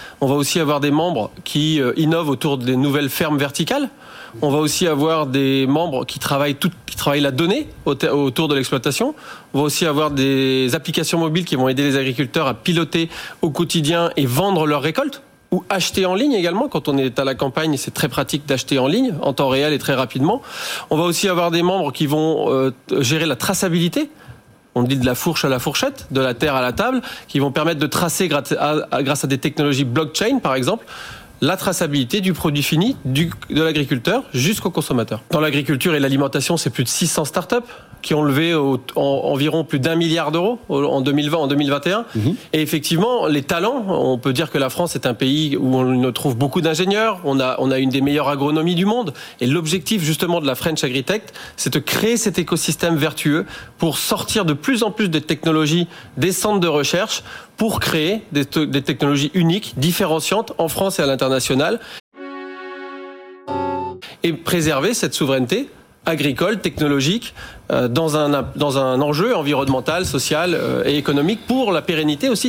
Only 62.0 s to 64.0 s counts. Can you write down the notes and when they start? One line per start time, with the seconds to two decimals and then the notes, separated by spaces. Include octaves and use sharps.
62.16 C#4 F#4
63.48 F#2 C3 C#4 A5